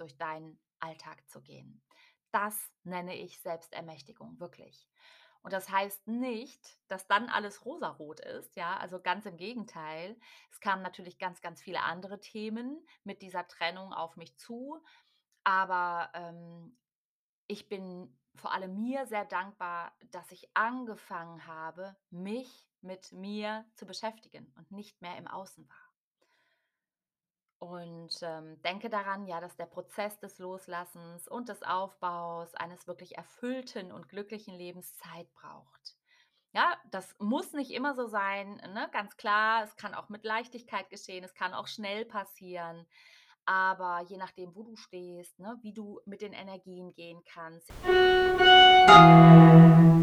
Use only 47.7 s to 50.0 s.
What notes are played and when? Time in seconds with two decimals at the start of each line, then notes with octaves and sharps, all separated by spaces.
47.86 F#4
48.37 F#4 F#5
48.88 E3 F#4 G#4 F5 D#6